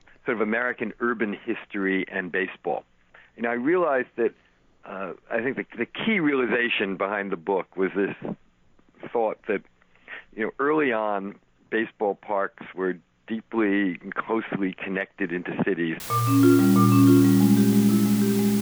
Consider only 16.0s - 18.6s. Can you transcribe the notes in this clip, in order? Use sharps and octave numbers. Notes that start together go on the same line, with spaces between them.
A#2
C#4
F4
G3
A#2
C#4
F4
G3
G#3
G4
G#3
E4
G#3
G4
G#3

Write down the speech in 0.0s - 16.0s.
sort of American urban history and baseball. And I realized that uh, I think the, the key realization behind the book was this thought that you know early on baseball parks were deeply and closely connected into cities.